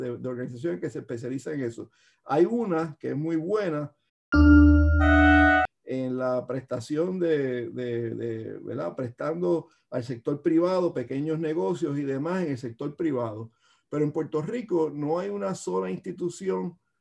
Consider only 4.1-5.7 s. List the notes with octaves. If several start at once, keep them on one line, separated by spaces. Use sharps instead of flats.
D#2 D4 F6
D#5 E5 F#5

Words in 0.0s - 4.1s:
De, de organizaciones que se especializan en eso. Hay una que es muy buena